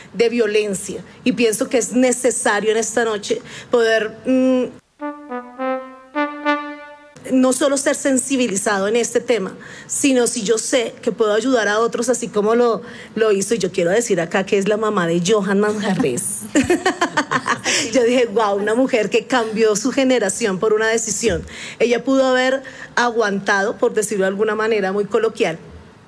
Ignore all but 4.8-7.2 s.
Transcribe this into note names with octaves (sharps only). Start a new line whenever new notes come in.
D4
B3
C4
D4
D4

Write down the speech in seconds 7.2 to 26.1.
no solo ser sensibilizado en este tema, sino si yo sé que puedo ayudar a otros así como lo, lo hizo y yo quiero decir acá que es la mamá de Johan Manjarres. yo dije, wow, una mujer que cambió su generación por una decisión. Ella pudo haber aguantado, por decirlo de alguna manera muy coloquial,